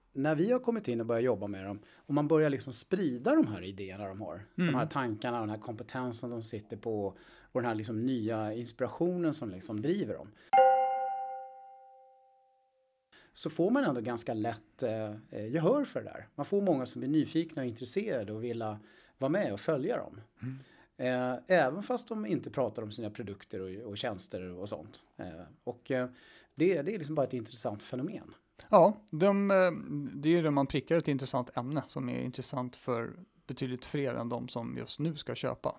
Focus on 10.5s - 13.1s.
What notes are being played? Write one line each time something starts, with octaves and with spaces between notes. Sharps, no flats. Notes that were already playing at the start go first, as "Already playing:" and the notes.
C5 G5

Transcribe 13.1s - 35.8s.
Så får man ändå ganska lätt eh, eh gehör för det där. Man får många som blir nyfikna och intresserade och vill vara med och följa dem. Mm. Eh, även fast de inte pratar om sina produkter och, och tjänster och sånt. Eh, och eh, det, det är liksom bara ett intressant fenomen. Ja, de, det är ju det man prickar ett intressant ämne som är intressant för betydligt fler än de som just nu ska köpa.